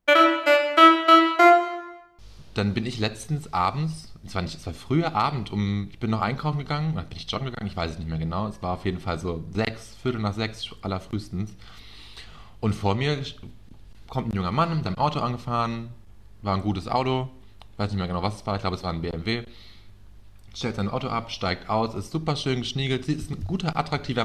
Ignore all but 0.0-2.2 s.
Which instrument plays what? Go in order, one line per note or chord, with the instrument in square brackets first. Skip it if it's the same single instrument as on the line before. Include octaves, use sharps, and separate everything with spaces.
[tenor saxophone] D4
E4
D4
E4
E4
F4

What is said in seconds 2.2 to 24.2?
dann bin ich letztens abends, es war war früher Abend, um, ich bin noch einkaufen gegangen, oder bin ich joggen gegangen, ich weiß es nicht mehr genau. Es war auf jeden Fall so sechs, Viertel nach sechs allerfrühestens. Und vor mir kommt ein junger Mann mit seinem Auto angefahren, war ein gutes Auto, weiß nicht mehr genau, was es war, ich glaube, es war ein BMW. Stellt sein Auto ab, steigt aus, ist super schön geschniegelt, sie ist ein guter, attraktiver